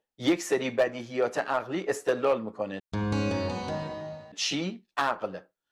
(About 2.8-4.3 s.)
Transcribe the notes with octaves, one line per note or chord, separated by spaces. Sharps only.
G#2
C#4
F#2
B3
D#3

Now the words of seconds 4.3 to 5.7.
چی؟ عقل.